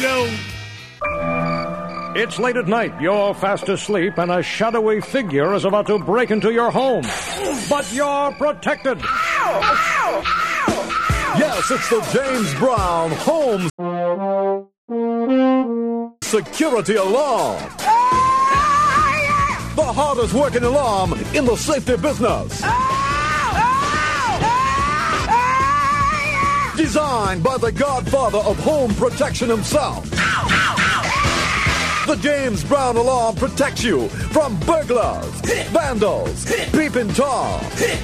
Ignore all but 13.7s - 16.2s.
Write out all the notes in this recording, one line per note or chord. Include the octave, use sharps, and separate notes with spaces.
F3
G3
A#3
C4
A#3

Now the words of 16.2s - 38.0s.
Security Alarm. The hardest working alarm in the safety business. Designed by the godfather of home protection himself. The James Brown alarm protects you from burglars, vandals, peeping Tom.